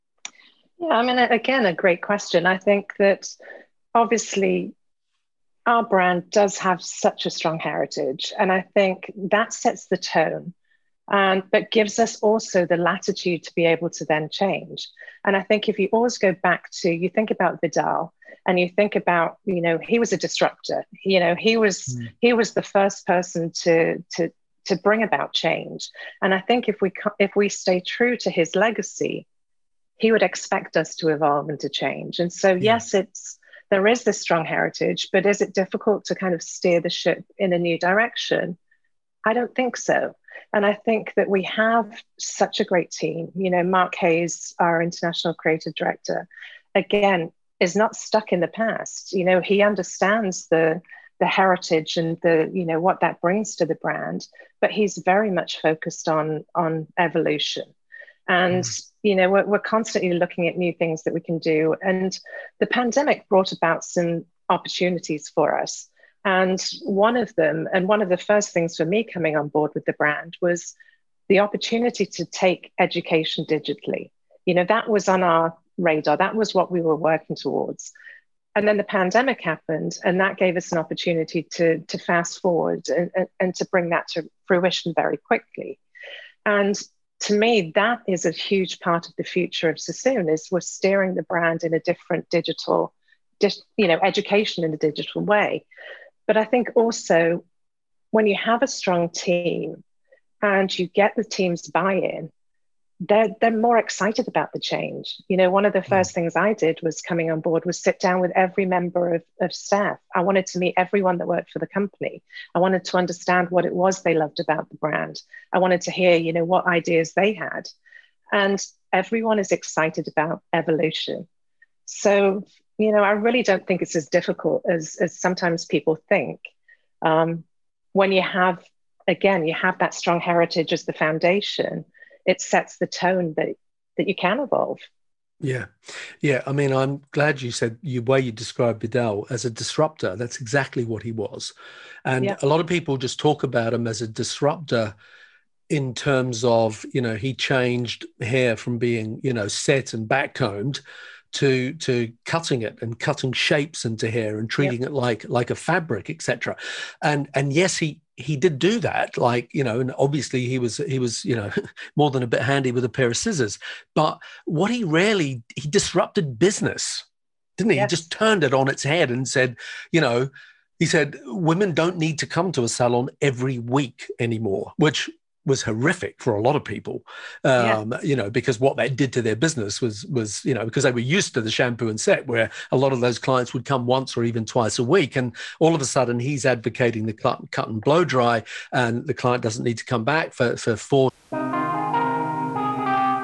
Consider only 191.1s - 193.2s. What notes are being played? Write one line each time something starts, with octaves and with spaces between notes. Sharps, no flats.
C3 D#4
D#3 F4
D#3 G#4
C3 A#4
D#3
C3
C3 G#4
C3 G#4
G4
C3